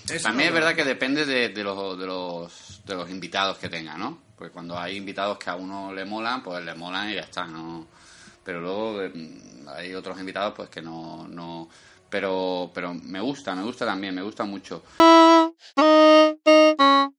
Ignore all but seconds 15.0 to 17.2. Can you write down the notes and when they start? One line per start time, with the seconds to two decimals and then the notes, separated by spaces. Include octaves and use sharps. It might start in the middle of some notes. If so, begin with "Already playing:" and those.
Already playing: E4
15.78 C#4
15.81 D#4
16.47 D#4
16.80 C#4